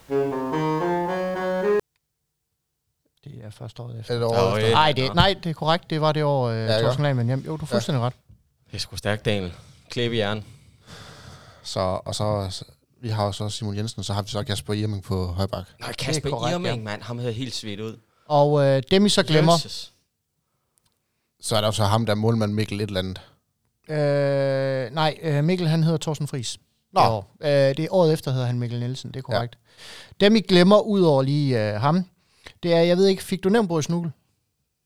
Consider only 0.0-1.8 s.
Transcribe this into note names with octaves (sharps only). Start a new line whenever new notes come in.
C#3
C#3
C3
D#3
F3
F#3
F#3
G#3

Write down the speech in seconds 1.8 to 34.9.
Det er første året efter. Er det året Nå, efter? ja. Nej, det, nej, det er korrekt. Det var det år, øh, Ja, ja? Thorsten Lahmann hjem. Jo, du er fuldstændig ret. Det er sgu stærkt, Daniel. Klæbe i hjernen. Så, og så, vi har jo så Simon Jensen, og så har vi så Kasper Irming på højbak. Nej, Kasper korrekt, Irming, ja. mand. Ham havde helt svedt ud. Og øh, dem, I så glemmer, Jesus. Så er der så ham, der er målmand Mikkel et eller andet. øh, nej, øh, Mikkel han hedder Thorsten Friis. Nå. Det år. Øh, det er året efter hedder han Mikkel Nielsen, det er korrekt. Ja. Dem, I glemmer ud over lige øh, ham, det er, jeg ved ikke, fik du nævnt Boris Nugel?